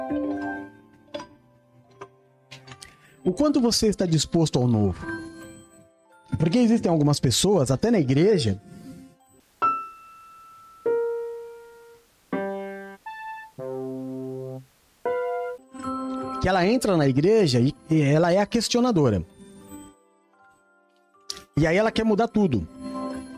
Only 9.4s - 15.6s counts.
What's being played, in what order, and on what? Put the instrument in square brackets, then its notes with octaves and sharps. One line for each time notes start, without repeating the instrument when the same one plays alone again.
[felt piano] E6
A#4
[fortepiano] G3
[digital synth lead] A5
C3
[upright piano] B4 [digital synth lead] F5